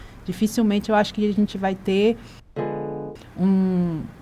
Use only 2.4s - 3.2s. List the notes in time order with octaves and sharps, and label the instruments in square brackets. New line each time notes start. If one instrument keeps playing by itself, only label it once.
[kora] D3 F3 G#3 B3